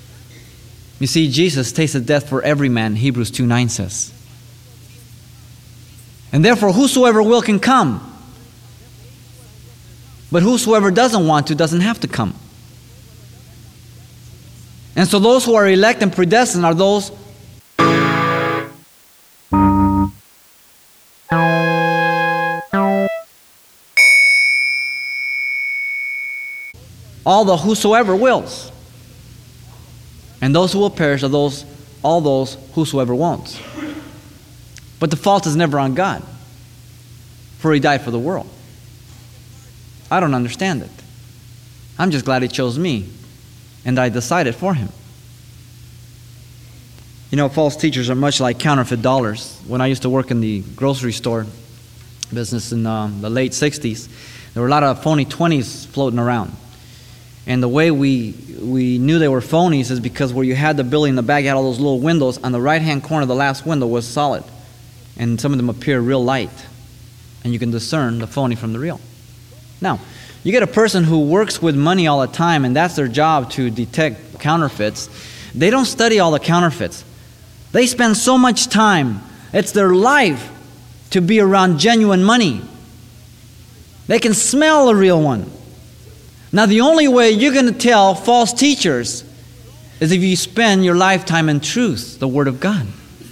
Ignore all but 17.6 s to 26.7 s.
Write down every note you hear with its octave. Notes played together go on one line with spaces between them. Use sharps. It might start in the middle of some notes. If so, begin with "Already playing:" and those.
A2 C#3 E3 D6
C2 F#2 G3 D4 A#5 D#6
E3 C5 G#5
G3 E5
C#7 D7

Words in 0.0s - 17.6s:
You see, Jesus tasted death for every man, Hebrews 2 9 says. And therefore, whosoever will can come. But whosoever doesn't want to doesn't have to come. And so those who are elect and predestined are those,